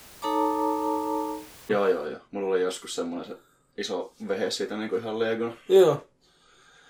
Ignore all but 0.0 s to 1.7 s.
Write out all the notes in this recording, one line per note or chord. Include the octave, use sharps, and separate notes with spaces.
D#4 A4 C#5 A5 A#5 D6